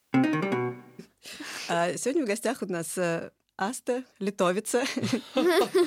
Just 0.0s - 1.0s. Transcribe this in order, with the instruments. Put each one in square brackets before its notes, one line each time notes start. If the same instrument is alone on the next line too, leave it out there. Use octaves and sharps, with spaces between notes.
[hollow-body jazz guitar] C3
D#4
D#3
G3
B2